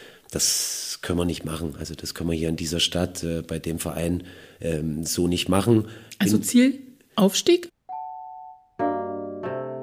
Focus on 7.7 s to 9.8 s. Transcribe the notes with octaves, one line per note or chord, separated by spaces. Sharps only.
F#5 A5
G2 A#3 F#4 D5 D#5
C3 A3